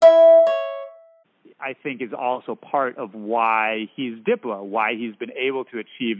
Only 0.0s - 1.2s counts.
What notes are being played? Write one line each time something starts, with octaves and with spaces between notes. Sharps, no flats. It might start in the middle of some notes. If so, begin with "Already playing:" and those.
E4 E5
C#5